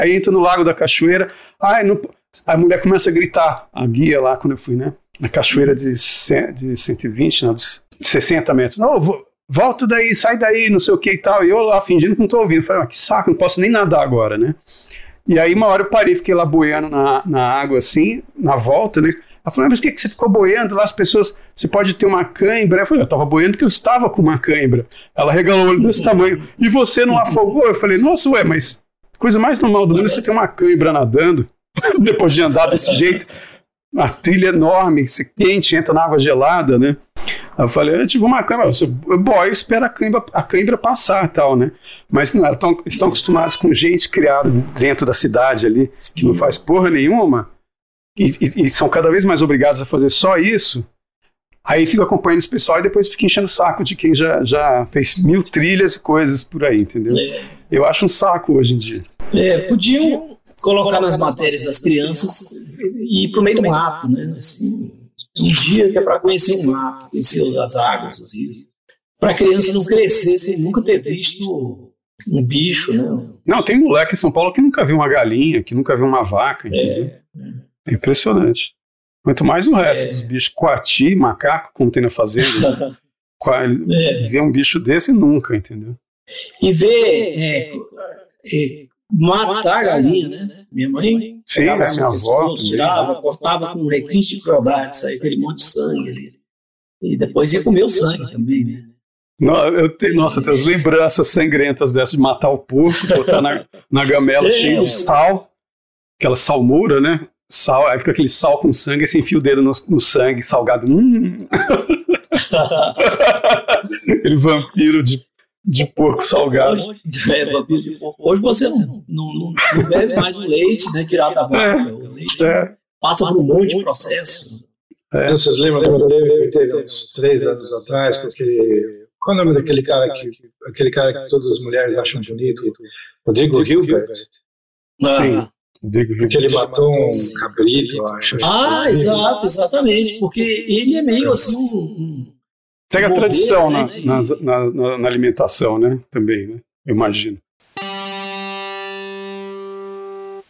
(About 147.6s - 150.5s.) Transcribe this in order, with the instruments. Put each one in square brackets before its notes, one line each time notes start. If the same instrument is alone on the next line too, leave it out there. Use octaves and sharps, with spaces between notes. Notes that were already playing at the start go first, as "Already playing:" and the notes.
[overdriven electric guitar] G4 D5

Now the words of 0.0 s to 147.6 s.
Aí entra no lago da cachoeira. Ai, não... A mulher começa a gritar. A guia lá, quando eu fui, né? Na cachoeira de, cem- de 120, não, de 60 metros. Não, vo- volta daí, sai daí, não sei o que e tal. E eu lá fingindo que não tô ouvindo. Falei, ah, que saco, não posso nem nadar agora, né? E aí, uma hora eu parei, fiquei lá boiando na, na água, assim, na volta, né? Ela falou, "Ah, mas por que, que você ficou boiando lá? As pessoas, você pode ter uma cãibra. Eu falei, eu tava boiando porque eu estava com uma cãibra. Ela regalou o olho desse tamanho. E você não afogou? Eu falei, nossa, ué, mas coisa mais normal do mundo é você ter uma cãibra nadando, depois de andar desse jeito. Uma trilha enorme, se quente, entra na água gelada, né? Aí eu falei, eu tive uma câimbra, você boy, espera a câimbra, a câimbra passar e tal, né? Mas não, tão, estão acostumados com gente criada dentro da cidade ali, que não faz porra nenhuma, e, e- e são cada vez mais obrigados a fazer só isso. Aí fico acompanhando esse pessoal e depois fico enchendo o saco de quem já, já fez mil trilhas e coisas por aí, entendeu? Eu acho um saco hoje em dia. É, podiam colocar nas matérias das crianças e ir para o meio do mato, né? Assim, um dia que é para conhecer o mato, conhecer as águas, os rios. Para a criança não crescer sem nunca ter visto um bicho, né? Não, tem moleque em São Paulo que nunca viu uma galinha, que nunca viu uma vaca, entendeu? É, impressionante. Quanto mais o resto É. dos bichos, coati, macaco, como tem na fazenda, É. vê um bicho desse nunca, entendeu? E ver é, é, matar a galinha, né? Minha mãe Sim, pegava é, assim, minha avó tirava, cortava com requinte de crueldade, saía aquele monte de sangue ali. E depois ia comer o sangue também, né? No- eu te- nossa, tem as lembranças sangrentas dessas de matar o porco, botar na, na gamela É, cheio de sal, aquela salmoura, né? Sal, aí fica aquele sal com sangue, aí você enfia o dedo no, no sangue salgado. Hum. aquele vampiro de, de porco salgado. Hoje, é, vampiro de porco. Hoje você não, não, não- não bebe mais o leite né, tirado da vaca. O leite É, passa por um monte de processo. é. Vocês lembram do que teve uns três anos atrás, com aquele. Qual é o nome daquele cara que. Aquele cara que todas as mulheres acham bonito? Rodrigo Hilbert. Ah, Digo, Porque ele matou um cabrito, eu acho. ah, exato, exatamente. Porque ele é meio assim um. Pega a tradição né, na, na, na- na alimentação, né? Também, né? Eu imagino.